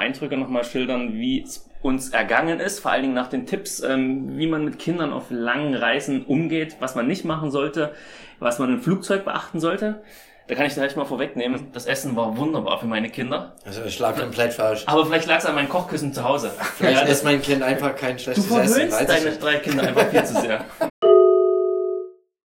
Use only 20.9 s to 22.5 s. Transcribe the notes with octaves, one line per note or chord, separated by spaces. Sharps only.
F#4 G#4 A4 E5 D#6 F#7